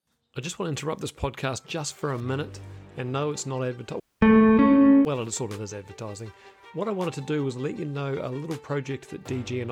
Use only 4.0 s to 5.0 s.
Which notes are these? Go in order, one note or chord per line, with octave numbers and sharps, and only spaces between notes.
A3
C#4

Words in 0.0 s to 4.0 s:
I just want to interrupt this podcast just for a minute and no, it's not advertising.